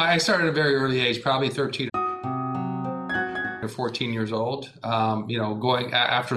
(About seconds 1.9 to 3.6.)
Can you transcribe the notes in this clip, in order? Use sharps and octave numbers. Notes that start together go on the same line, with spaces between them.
F#4 D#6
C3
F#3
C4
G#6
F#4 F#6
G#6
F#4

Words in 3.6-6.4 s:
or 14 years old. Um, you know, going after